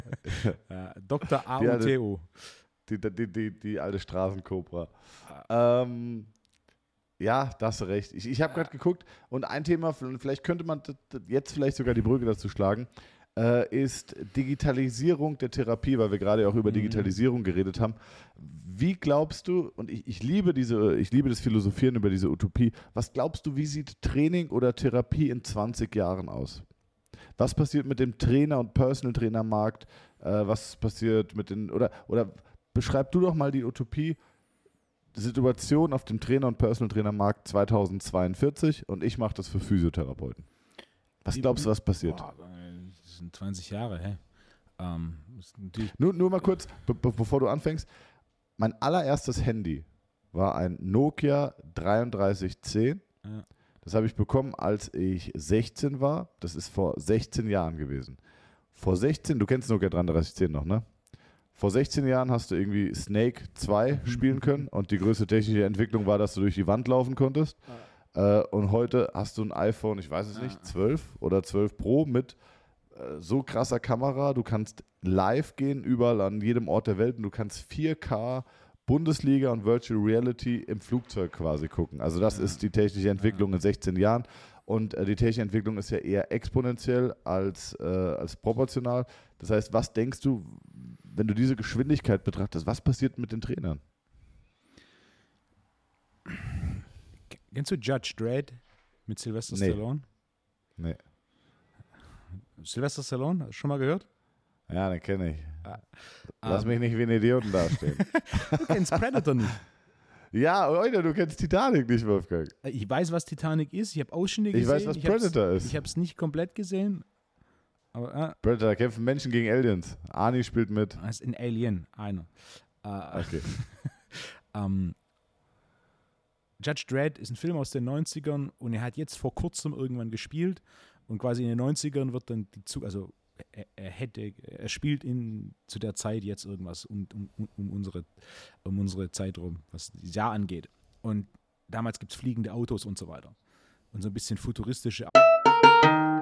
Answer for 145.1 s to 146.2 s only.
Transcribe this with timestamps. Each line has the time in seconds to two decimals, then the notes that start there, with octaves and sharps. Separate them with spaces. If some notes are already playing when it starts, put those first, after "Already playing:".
145.15 E5
145.45 A#4
145.63 A#4
145.83 D#3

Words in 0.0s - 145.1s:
Äh, Dr. A Die und alte- Theo. Die, die, die, die alte Straßenkobra. Ähm, ja, da hast du recht. Ich, ich habe gerade geguckt und ein Thema, vielleicht könnte man jetzt vielleicht sogar die Brücke dazu schlagen, äh, ist Digitalisierung der Therapie, weil wir gerade auch über Digitalisierung geredet haben. Wie glaubst du, und ich, ich liebe diese, ich liebe das Philosophieren über diese Utopie, was glaubst du, wie sieht Training oder Therapie in 20 Jahren aus? Was passiert mit dem Trainer- und Personal Trainer-Markt? Äh, was passiert mit den, oder, oder beschreib du doch mal die Utopie, Situation auf dem Trainer- und Personal Trainer-Markt 2042 und ich mache das für Physiotherapeuten. Was glaubst du, was passiert? Boah, das sind 20 Jahre, hä? Ähm, Nur, nur mal kurz, be bevor du anfängst. Mein allererstes Handy war ein Nokia 3310. Ja. Das habe ich bekommen, als ich 16 war. Das ist vor 16 Jahren gewesen. Vor 16, du kennst Nokia 3310 noch, ne? Vor 16 Jahren hast du irgendwie Snake 2 spielen können und die größte technische Entwicklung war, dass du durch die Wand laufen konntest. Äh, und heute hast du ein iPhone, ich weiß es nicht, 12 oder 12 Pro mit äh, so krasser Kamera. Du kannst live gehen, überall an jedem Ort der Welt und du kannst 4K Bundesliga und Virtual Reality im Flugzeug quasi gucken. Also das ist die technische Entwicklung in 16 Jahren. Und äh, die technische Entwicklung ist ja eher exponentiell als, äh, als proportional. Das heißt, was denkst du, wenn du diese Geschwindigkeit betrachtest, was passiert mit den Trainern? Kennst du Judge Dredd mit Sylvester Nee. Stallone? Nee. Sylvester Stallone, hast du schon mal gehört? Ja, den kenne ich. Lass mich nicht wie ein Idioten dastehen. Du kennst Predator nicht. ja, Leute, du kennst Titanic nicht, Wolfgang. Äh, Ich weiß, was Titanic ist. Ich habe Ausschnitte Ich gesehen. weiß, was ich Predator ist. Ich habe es nicht komplett gesehen. Aber äh, Predator, da kämpfen Menschen gegen Aliens. Arnie spielt mit. es ist ein Alien, einer. Äh, Okay. ähm, Judge Dredd ist ein Film aus den 90ern und er hat jetzt vor kurzem irgendwann gespielt und quasi in den 90ern wird dann die Zug, also er, er hätte, er spielt in zu der Zeit jetzt irgendwas um, um, um- unsere um unsere Zeit rum, was das Jahr angeht. Und damals gibt es fliegende Autos und so weiter. Und so ein bisschen futuristische